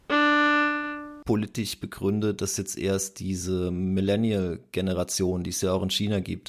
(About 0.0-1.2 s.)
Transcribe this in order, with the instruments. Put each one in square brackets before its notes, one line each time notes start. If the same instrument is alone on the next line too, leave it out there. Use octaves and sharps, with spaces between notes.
[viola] D4